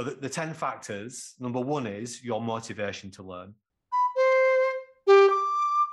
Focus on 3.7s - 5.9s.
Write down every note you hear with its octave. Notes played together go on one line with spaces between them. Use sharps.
B5
C5
G4
D6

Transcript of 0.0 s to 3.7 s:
the, the 10 factors, number one is your motivation to learn.